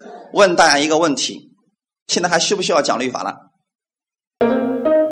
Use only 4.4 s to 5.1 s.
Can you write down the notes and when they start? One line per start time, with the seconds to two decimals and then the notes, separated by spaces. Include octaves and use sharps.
4.41 A#3
4.50 C4
4.85 D#4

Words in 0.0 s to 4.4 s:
问大家一个问题：现在还需不需要讲律法了？